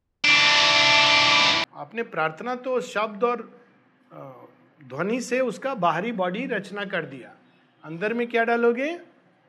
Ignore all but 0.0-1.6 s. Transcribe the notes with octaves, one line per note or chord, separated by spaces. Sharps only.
E3 D4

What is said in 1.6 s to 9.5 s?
आपने प्रार्थना तो शब्द और ध्वनि से उसका बाहरी बॉडी रचना कर दिया। अंदर में क्या डालोगे?